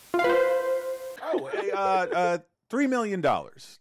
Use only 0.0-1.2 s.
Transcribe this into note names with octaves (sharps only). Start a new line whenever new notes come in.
F4
F5
B4
C5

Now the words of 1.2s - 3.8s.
Oh, uh, uh, three million dollars.